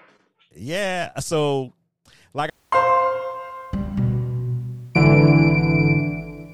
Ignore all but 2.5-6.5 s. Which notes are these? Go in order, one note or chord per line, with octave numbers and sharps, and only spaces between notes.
C5 F5 C6
G3
B2
G#1 D3 E3 D7